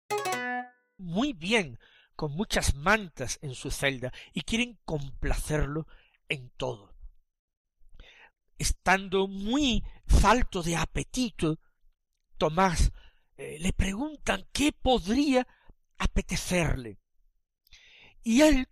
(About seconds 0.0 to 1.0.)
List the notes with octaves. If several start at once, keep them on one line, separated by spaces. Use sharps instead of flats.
G#4
C#5
F#4
B3